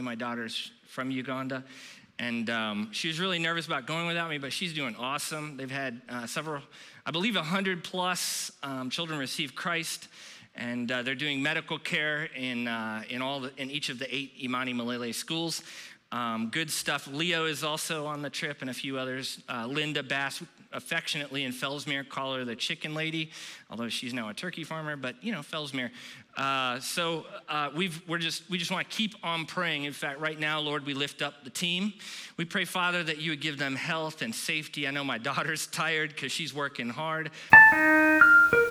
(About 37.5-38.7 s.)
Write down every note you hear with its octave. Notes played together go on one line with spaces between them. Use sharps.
A5
D#4
F6
A#4